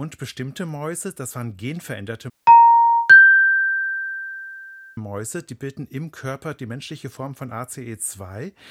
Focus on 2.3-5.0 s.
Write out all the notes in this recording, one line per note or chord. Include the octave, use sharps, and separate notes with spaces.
A#5
G6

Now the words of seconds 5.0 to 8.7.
Mäuse, die bilden im Körper die menschliche Form von ACE2.